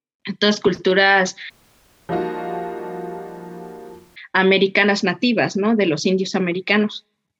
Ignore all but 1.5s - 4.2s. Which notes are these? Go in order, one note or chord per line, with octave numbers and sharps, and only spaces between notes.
F3 G3 A#3 D#4 F4 F#4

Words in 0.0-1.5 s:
todas culturas